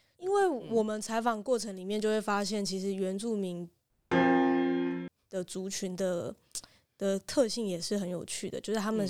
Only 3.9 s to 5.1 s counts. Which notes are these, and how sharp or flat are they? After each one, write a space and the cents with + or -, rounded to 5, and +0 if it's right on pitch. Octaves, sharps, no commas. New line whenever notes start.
F3 +0 C4 +35 A#4 +25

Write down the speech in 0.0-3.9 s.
因为我们采访过程里面就会发现，其实原住民